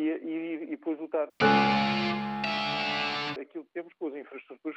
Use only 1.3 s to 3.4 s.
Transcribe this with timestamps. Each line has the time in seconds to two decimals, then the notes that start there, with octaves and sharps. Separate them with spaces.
1.41 C#2 F4 A4 D5 F#6
2.45 D3 E5